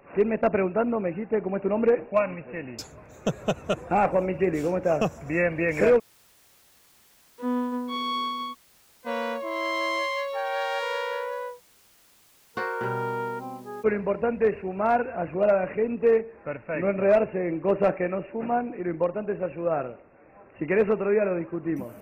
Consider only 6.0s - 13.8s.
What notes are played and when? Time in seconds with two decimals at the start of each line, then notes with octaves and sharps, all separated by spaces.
7.39 B3
7.89 C#6
9.05 A#3 B4 C#5
9.43 E4 C6
10.35 A#4 G5
10.81 B4
12.57 F#4 A#4 C5 D5
12.81 B2 G3
13.41 C4
13.65 G#4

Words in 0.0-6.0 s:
¿Quién me está preguntando? ¿Me dijiste cómo es tu nombre? Juan Micheli. Ah, Juan Micheli, ¿cómo estás? Bien, bien, Creo gracias.